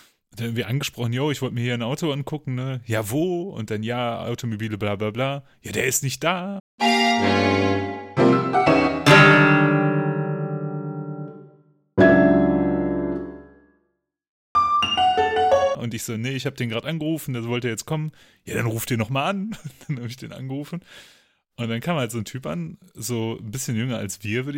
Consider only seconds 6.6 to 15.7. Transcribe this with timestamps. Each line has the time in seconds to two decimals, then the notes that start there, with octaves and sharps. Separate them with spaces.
6.81 A#3 G4 F5 G#5 A#5 B6
7.20 G2 A3 C#4 F4
8.17 C3 F3 G3 A#3 C4
8.33 E6
8.53 G4 F#5
8.66 E2 B3 C#4 D#4 C#5 E7
9.06 D3 D#3 F#3 G3
11.98 C#2 F#3 D4 E5 G#6
14.55 D6
14.83 F7
14.97 F#5
15.17 A4
15.36 F#5
15.52 C#5